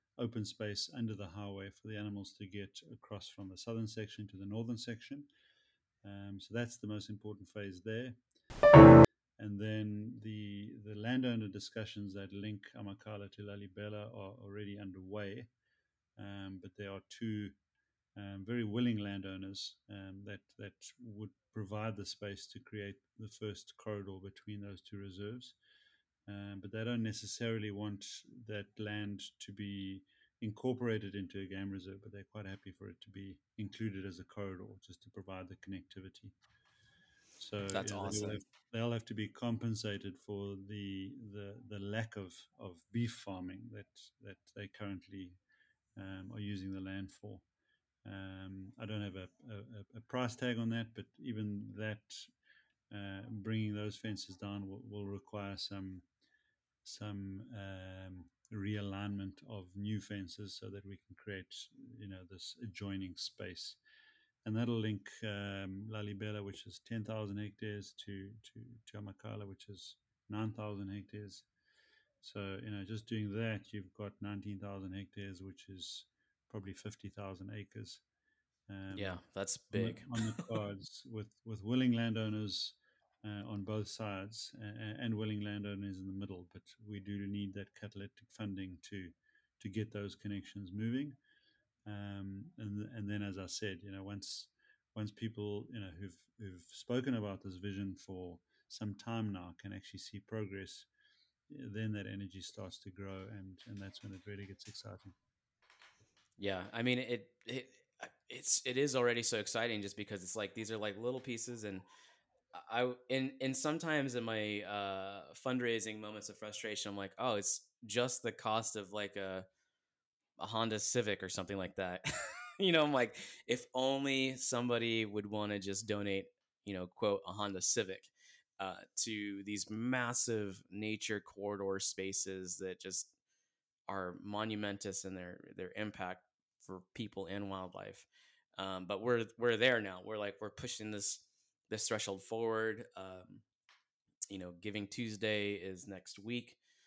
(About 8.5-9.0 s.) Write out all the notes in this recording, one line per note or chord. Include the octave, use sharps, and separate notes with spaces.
D5
E2 C3 E3 A3 D4 C#5